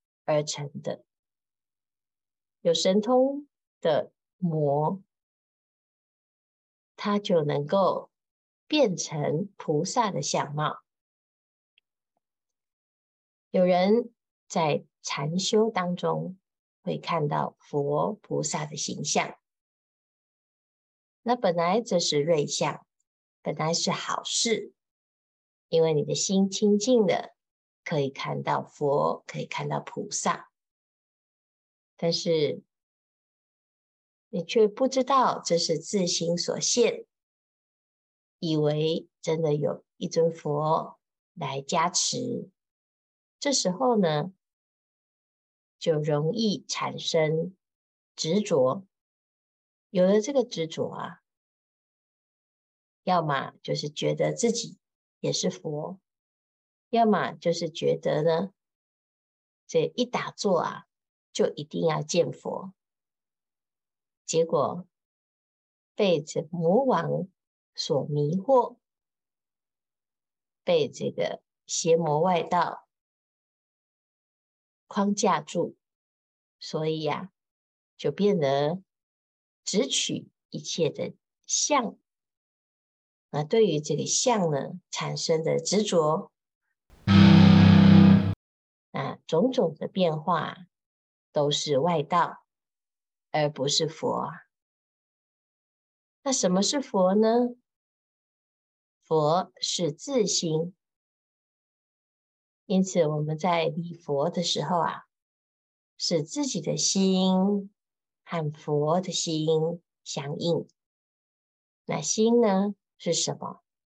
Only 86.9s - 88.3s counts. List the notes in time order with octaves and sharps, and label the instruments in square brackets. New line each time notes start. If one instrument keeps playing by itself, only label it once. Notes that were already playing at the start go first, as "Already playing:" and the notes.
[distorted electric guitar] G2 E3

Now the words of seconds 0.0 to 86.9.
而成的，有神通的魔，他就能够变成菩萨的相貌。有人在禅修当中会看到佛菩萨的形象，那本来这是瑞相，本来是好事，因为你的心清净了。可以看到佛，可以看到菩萨，但是你却不知道这是自心所现，以为真的有一尊佛来加持，这时候呢，就容易产生执着。有了这个执着啊，要么就是觉得自己也是佛。要么就是觉得呢，这一打坐啊，就一定要见佛，结果被这魔王所迷惑，被这个邪魔外道框架住，所以呀、就变得执取一切的相，那对于这个相呢，产生的执着。